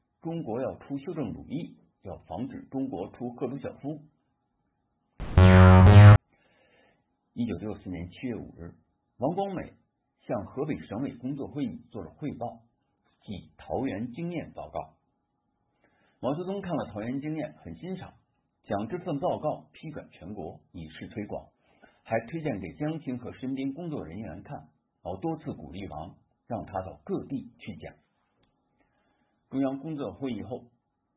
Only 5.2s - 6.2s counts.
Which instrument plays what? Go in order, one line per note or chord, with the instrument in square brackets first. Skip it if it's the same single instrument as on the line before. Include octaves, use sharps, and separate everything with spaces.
[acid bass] F#2
G#2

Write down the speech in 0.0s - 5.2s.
中国要出修正主义，要防止中国出赫鲁晓夫。